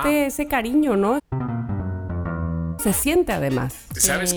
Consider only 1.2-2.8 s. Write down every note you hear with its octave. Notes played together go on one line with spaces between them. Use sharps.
C3
B2
A#2
G2
F#2
F2
E2